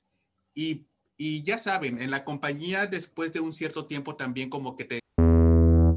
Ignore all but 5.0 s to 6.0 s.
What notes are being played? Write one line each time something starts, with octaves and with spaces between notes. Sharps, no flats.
E2